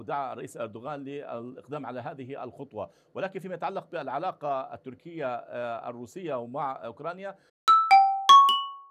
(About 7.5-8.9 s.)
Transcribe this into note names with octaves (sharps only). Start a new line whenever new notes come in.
E6
G5
C#6
F#7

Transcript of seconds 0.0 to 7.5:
دعا الرئيس أردوغان للإقدام على هذه الخطوة. ولكن فيما يتعلق بالعلاقة التركية آه، الروسية ومع أوكرانيا